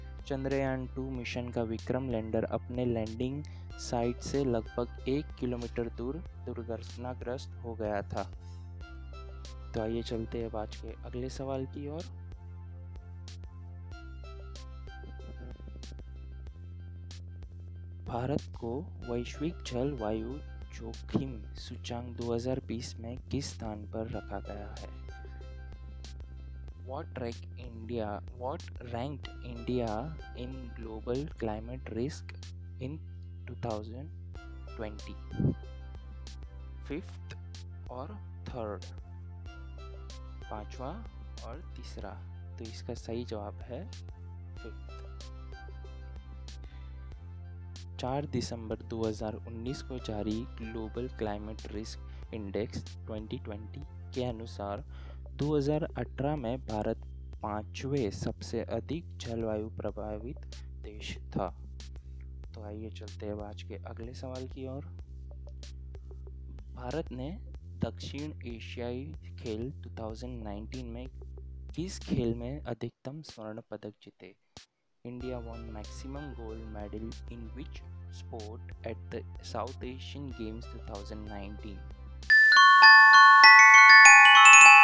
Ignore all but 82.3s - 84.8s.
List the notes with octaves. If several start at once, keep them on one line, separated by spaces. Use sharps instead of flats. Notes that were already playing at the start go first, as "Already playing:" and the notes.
Already playing: A6
C#6 F#6
A5 A6
C#6 F#6
A5 B6
C#7
C#6 F#6 C#7
A6
G#5 D#7
F#7
C#6 E6
E7
D#7
G#5 E7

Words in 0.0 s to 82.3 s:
चंद्रयान टू मिशन का विक्रम लैंडर अपने लैंडिंग साइट से लगभग एक किलोमीटर दूर दुर्घटनाग्रस्त हो गया था। तो आइए चलते हैं आज के अगले सवाल की ओर। भारत को वैश्विक जलवायु जोखिम सूचांक 2020 में किस स्थान पर रखा गया है? What rank India, what ranked India in global climate risk in 2020 fifth और थर्ड पांचवा और तीसरा? तो इसका सही जवाब है फिफ्थ चार दिसंबर 2019 को जारी ग्लोबल क्लाइमेट रिस्क इंडेक्स 2020 के अनुसार 2018 में भारत पाँचवें सबसे अधिक जलवायु प्रभावित देश था। तो आइए चलते हैं आज के अगले सवाल की ओर। भारत ने दक्षिण एशियाई खेल 2019 में किस खेल में अधिकतम स्वर्ण पदक जीते? India won maximum gold medal in which sport at the South Asian Games 2019